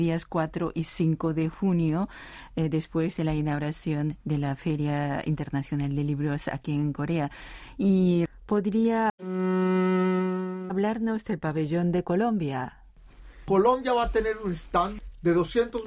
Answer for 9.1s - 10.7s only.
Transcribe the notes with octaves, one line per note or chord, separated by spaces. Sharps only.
F#3